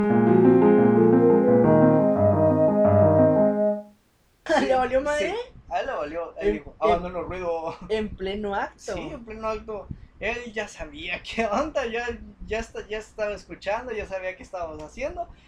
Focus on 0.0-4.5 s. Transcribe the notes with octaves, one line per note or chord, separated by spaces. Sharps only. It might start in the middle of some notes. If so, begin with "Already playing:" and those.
Already playing: G#3
A#2
F3 F#4
C4
G#3 G#4
A#2
F3 A4
C4
A#4
G#3
B4
A#2
D#3 D#5
C4
G#3
G2
D#3
C4
G#3
G2
D#3
C4
G#3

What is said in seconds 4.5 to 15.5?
¿Le valió madre? Sí. A él le valió. Él dijo, háganme los ruido. En pleno acto. Sí, en pleno acto. Él ya sabía qué onda, ya, ya, está, ya estaba escuchando, ya sabía qué estábamos haciendo.